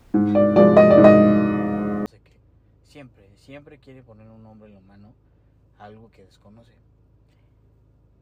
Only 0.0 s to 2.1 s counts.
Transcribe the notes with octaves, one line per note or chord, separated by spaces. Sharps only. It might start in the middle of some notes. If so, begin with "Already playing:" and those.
G#2
D5
F3 G#3 D5
D#5
D5
G#2
D#5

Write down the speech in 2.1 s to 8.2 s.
sé qué. Siempre, siempre quiere poner un nombre en la mano a algo que desconoce.